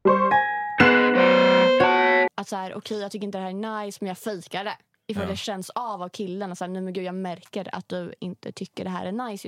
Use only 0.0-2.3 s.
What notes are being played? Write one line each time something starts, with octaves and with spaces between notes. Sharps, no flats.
G3 C5 C#6
G#5 A#6
B3 D#4 G#4 F#6 C7 E7
F#3 C5 D5
F#4 C#5 A5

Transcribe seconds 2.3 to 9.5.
Att så här, okej jag tycker inte det här är nice men jag fejkar det. Ifall Ja. det känns av av killen. Så här, nej men gud jag märker att du inte tycker det här är nice